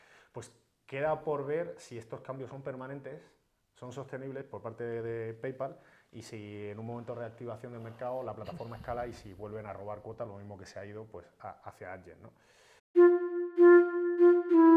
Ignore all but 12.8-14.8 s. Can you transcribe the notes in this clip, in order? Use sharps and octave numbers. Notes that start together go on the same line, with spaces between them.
F4
F4
F4
F4
E4